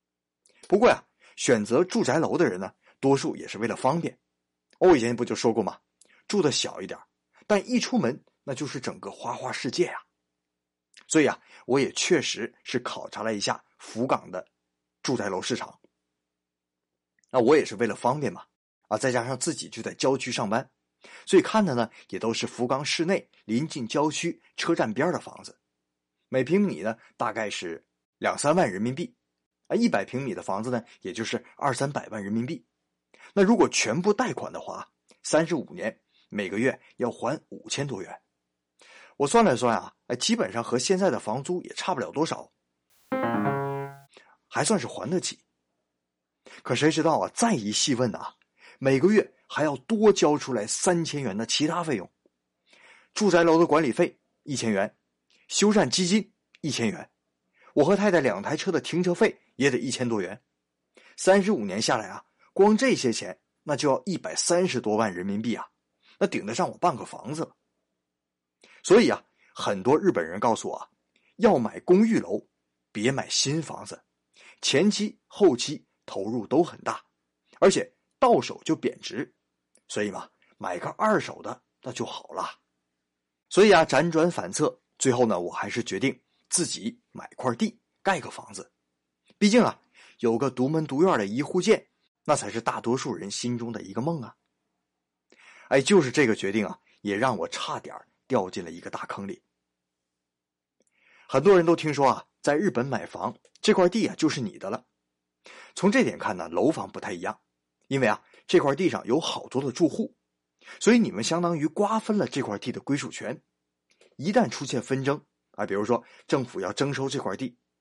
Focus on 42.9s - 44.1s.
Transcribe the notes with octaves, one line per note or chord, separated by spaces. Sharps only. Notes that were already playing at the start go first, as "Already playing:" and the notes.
C4
A#2
G#2
C#3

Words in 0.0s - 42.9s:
不过呀，选择住宅楼的人呢？多数也是为了方便，我以前不就说过吗？住的小一点，但一出门那就是整个花花世界呀。所以啊，我也确实是考察了一下福冈的住宅楼市场。那我也是为了方便嘛，啊，再加上自己就在郊区上班，所以看的呢也都是福冈市内临近郊区车站边的房子，每平米呢大概是两三万人民币，啊，一百平米的房子呢也就是二三百万人民币。那如果全部贷款的话，三十五年每个月要还五千多元，我算了算啊，哎，基本上和现在的房租也差不了多少，